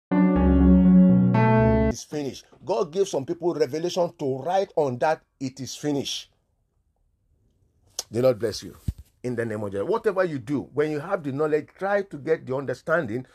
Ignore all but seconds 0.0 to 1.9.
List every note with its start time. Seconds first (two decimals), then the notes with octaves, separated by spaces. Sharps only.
0.11 F#3 D4
0.35 C#2 C#4
0.60 F#3
0.85 F#3
1.09 B2
1.34 B2 A3
1.58 C#2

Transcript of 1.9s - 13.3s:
is finished, God gave some people revelation to write on that it is finished. The Lord bless you in the name of Jesus. Whatever you do, when you have the knowledge, try to get the understanding